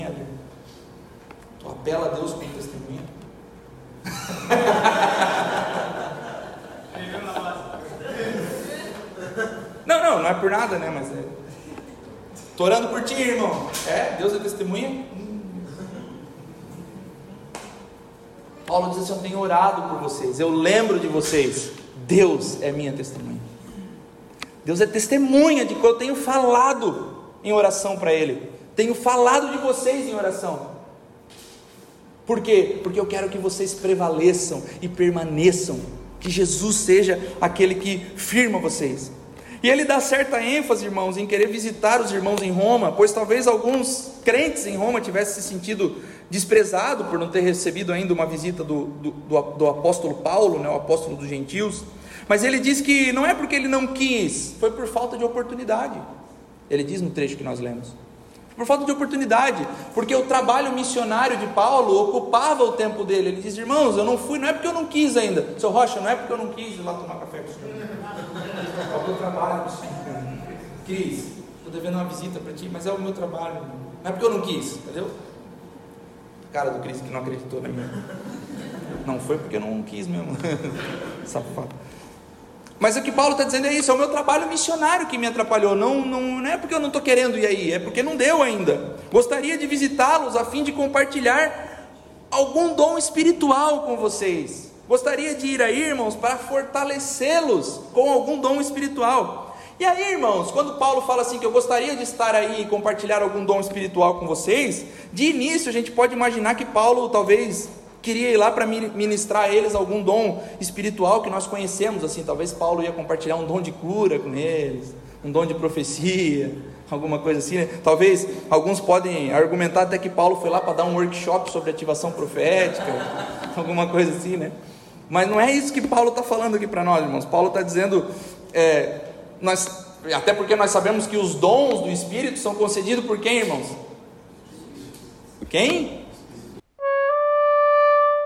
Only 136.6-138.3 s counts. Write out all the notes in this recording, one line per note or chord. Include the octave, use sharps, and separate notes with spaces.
C#5
D5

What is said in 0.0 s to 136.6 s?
Éder? Tu apela a Deus como testemunha? não, não, não é por nada, né? Mas é. Estou orando por ti, irmão. É? Deus é testemunha? Paulo diz assim: Eu tenho orado por vocês, eu lembro de vocês. Deus é minha testemunha. Deus é testemunha de que eu tenho falado em oração para Ele, tenho falado de vocês em oração. Por quê? Porque eu quero que vocês prevaleçam e permaneçam, que Jesus seja aquele que firma vocês. E ele dá certa ênfase, irmãos, em querer visitar os irmãos em Roma, pois talvez alguns crentes em Roma tivessem se sentido desprezado por não ter recebido ainda uma visita do, do, do, do apóstolo Paulo, né, o apóstolo dos gentios. Mas ele diz que não é porque ele não quis, foi por falta de oportunidade. Ele diz no trecho que nós lemos. Por falta de oportunidade, porque o trabalho missionário de Paulo ocupava o tempo dele. Ele diz: Irmãos, eu não fui, não é porque eu não quis ainda. Seu Rocha, não é porque eu não quis ir lá tomar café com o senhor. É o meu trabalho missionário. Cris, estou devendo uma visita para ti, mas é o meu trabalho. Não é porque eu não quis, entendeu? Cara do Cris que não acreditou na minha. Não foi porque eu não quis mesmo. Safado. Mas o que Paulo está dizendo é isso: é o meu trabalho missionário que me atrapalhou. Não, não, não é porque eu não estou querendo ir aí, é porque não deu ainda. Gostaria de visitá-los a fim de compartilhar algum dom espiritual com vocês. Gostaria de ir aí, irmãos, para fortalecê-los com algum dom espiritual. E aí, irmãos, quando Paulo fala assim que eu gostaria de estar aí e compartilhar algum dom espiritual com vocês, de início a gente pode imaginar que Paulo talvez queria ir lá para ministrar a eles algum dom espiritual que nós conhecemos, assim, talvez Paulo ia compartilhar um dom de cura com eles, um dom de profecia, alguma coisa assim, né? Talvez alguns podem argumentar até que Paulo foi lá para dar um workshop sobre ativação profética, alguma coisa assim, né? Mas não é isso que Paulo está falando aqui para nós, irmãos. Paulo está dizendo, é, nós, até porque nós sabemos que os dons do Espírito são concedidos por quem, irmãos? Quem?